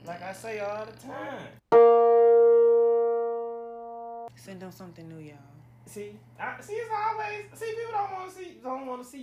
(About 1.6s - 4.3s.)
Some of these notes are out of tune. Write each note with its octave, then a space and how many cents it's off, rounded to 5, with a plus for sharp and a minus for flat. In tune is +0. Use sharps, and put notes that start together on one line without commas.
A#3 +0 A#4 +0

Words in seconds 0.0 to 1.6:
like I say all the time.